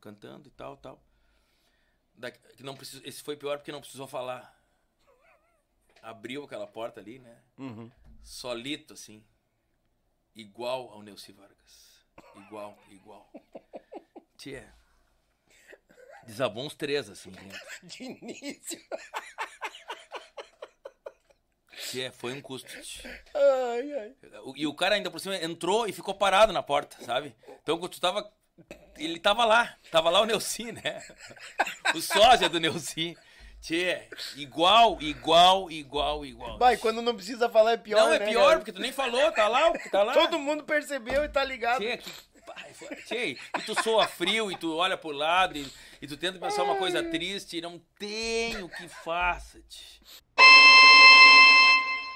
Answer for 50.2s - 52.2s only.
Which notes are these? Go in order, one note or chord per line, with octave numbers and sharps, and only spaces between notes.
C6 E7